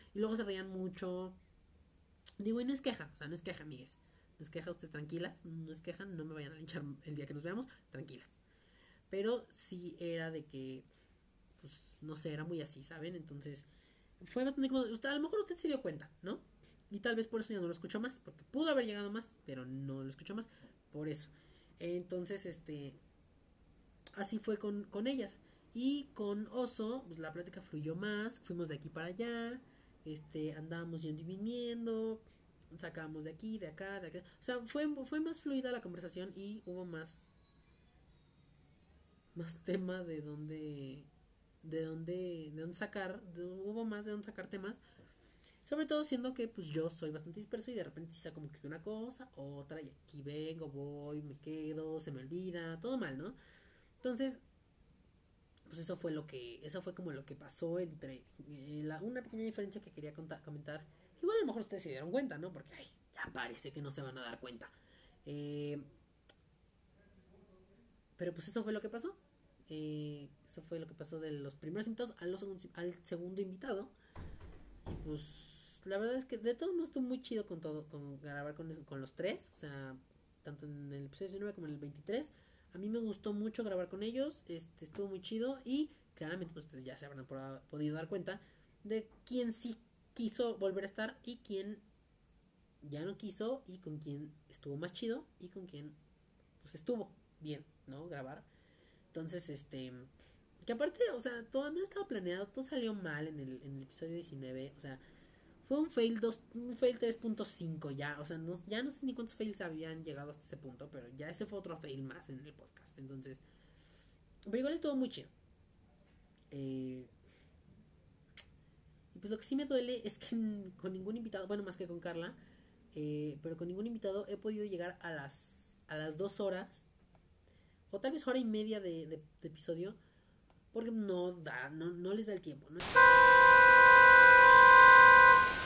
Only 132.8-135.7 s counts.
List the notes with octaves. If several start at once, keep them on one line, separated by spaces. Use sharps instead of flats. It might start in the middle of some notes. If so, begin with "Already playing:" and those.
B4 C5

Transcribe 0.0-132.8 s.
y luego se reían mucho. Digo, y no es queja, o sea, no es queja, amigues. No es queja, ustedes tranquilas, no es queja, no me vayan a linchar el día que nos veamos, tranquilas. Pero sí era de que, pues, no sé, era muy así, ¿saben? Entonces, fue bastante como, usted, a lo mejor usted se dio cuenta, ¿no? Y tal vez por eso ya no lo escuchó más, porque pudo haber llegado más, pero no lo escuchó más, por eso. Entonces, este, así fue con, con ellas. Y con Oso, pues la plática fluyó más, fuimos de aquí para allá, este, andábamos yendo y viniendo, sacábamos de aquí, de acá, de acá. O sea, fue, fue más fluida la conversación y hubo más, más tema de dónde, de dónde, de dónde sacar, hubo más de dónde sacar temas. Sobre todo siendo que pues yo soy bastante disperso y de repente sea como que una cosa, otra, y aquí vengo, voy, me quedo, se me olvida, todo mal, ¿no? Entonces, pues eso fue lo que, eso fue como lo que pasó entre eh, la, una pequeña diferencia que quería comentar, que igual a lo mejor ustedes se dieron cuenta, ¿no? Porque ay, ya parece que no se van a dar cuenta. Eh, pero pues eso fue lo que pasó. Eh, eso fue lo que pasó de los primeros invitados al segundo invitado. Y pues la verdad es que de todos modos estuvo muy chido con todo, con grabar con, con los tres, o sea, tanto en el episodio 19 como en el 23. A mí me gustó mucho grabar con ellos, este estuvo muy chido y claramente pues, ustedes ya se habrán podido dar cuenta de quién sí quiso volver a estar y quién ya no quiso y con quién estuvo más chido y con quién pues estuvo bien, ¿no? Grabar. Entonces, este que aparte, o sea, todo no estaba planeado, todo salió mal en el, en el episodio 19, o sea, fue un fail 2, un fail 3.5 ya, o sea, no, ya no sé ni cuántos fails habían llegado hasta ese punto, pero ya ese fue otro fail más en el podcast, entonces, pero igual estuvo muy chido. Eh, y pues lo que sí me duele es que con ningún invitado, bueno, más que con Carla, eh, pero con ningún invitado he podido llegar a las, a las dos horas, o tal vez hora y media de episodio, porque no da, no, no les da el tiempo, ¿no?